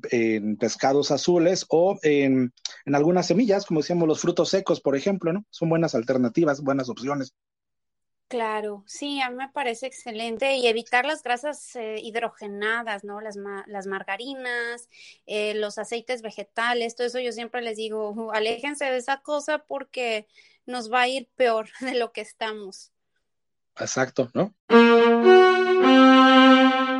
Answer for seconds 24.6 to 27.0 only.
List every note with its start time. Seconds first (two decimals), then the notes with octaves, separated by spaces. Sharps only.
24.71 A#3
25.24 F#4
25.84 C4